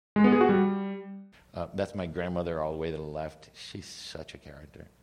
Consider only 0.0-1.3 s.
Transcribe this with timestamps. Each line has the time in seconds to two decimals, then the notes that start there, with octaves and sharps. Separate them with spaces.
0.16 G#3
0.24 B3
0.32 G#4
0.41 F#4
0.49 G3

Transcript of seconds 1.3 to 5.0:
uh, that's my grandmother all the way to the left. She's such a character.